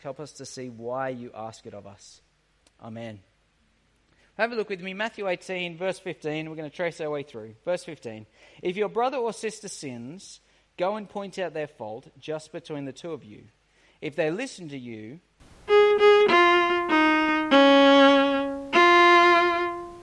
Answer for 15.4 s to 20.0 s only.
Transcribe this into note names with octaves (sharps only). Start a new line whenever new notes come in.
G#4
G#4
F4
D#4
C#4
F4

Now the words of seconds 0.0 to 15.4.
Help us to see why you ask it of us. Amen. Have a look with me, Matthew 18, verse 15. We're going to trace our way through. Verse 15. If your brother or sister sins, go and point out their fault just between the two of you. If they listen to you,